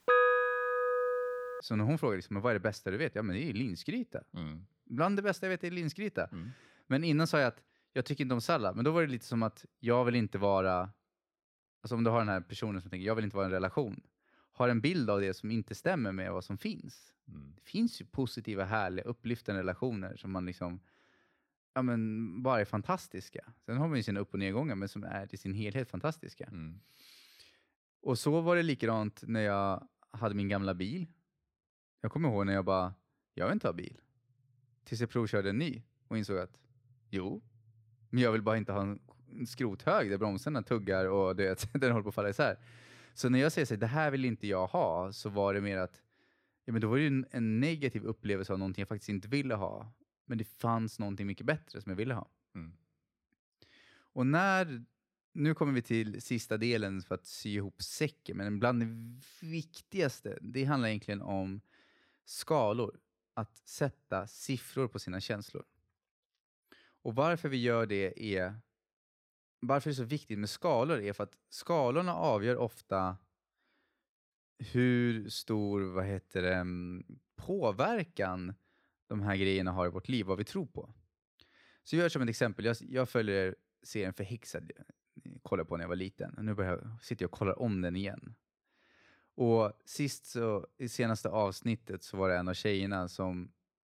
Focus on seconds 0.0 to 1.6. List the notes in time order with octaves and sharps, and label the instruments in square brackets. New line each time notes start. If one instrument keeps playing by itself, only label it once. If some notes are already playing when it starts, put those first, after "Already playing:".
[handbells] B4 D#6 G#6